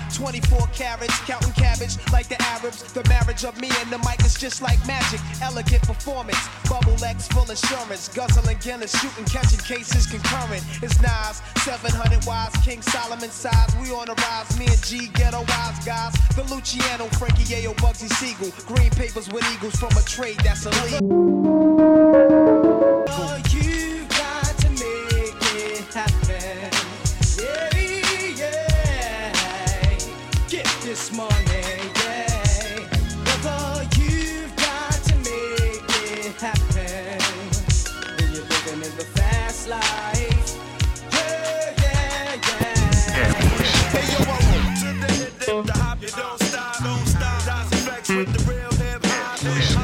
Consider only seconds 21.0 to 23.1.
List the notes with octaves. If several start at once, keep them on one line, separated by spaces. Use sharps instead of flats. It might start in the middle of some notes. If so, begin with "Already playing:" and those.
Already playing: G3
F4
D4
D#4
D#4
D#4
D#4
C#5
D#4
A4
E4
C#5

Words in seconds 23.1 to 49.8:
Oh, you got to make it happen. Yeah, yeah. Get this money, yeah. Brother, you've got to make it happen. When you're living in the fast life. Yeah, yeah, yeah. Hey yo, I want to the hip, the hop, you don't stop, don't stop. That's effects with the real hip hop. To